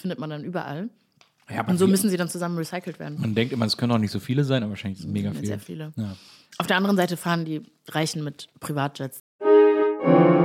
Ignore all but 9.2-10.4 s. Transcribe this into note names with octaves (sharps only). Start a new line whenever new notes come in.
D#4 G#4
D3 E3 F3 C4 C#5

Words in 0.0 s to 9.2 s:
findet man dann überall. Ja, Und so müssen sie dann zusammen recycelt werden. man denkt immer, es können auch nicht so viele sein, aber wahrscheinlich ist es mega viel. Sehr viele. Ja. Auf der anderen Seite fahren die Reichen mit Privatjets,